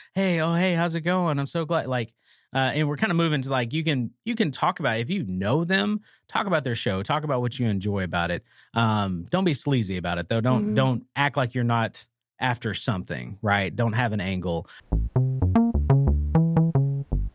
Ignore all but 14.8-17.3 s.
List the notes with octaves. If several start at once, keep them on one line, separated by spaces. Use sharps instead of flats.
A1
C3
F#2
A#3
D2
C#3
D2
E3
E3
C#3
G1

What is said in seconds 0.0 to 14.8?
hey, oh hey, how's it going? I'm so glad like uh, and we're kind of moving to like you can you can talk about if you know them, talk about their show, talk about what you enjoy about it. Um, don't be sleazy about it though. Don't Mhm. don't act like you're not after something, right? Don't have an angle.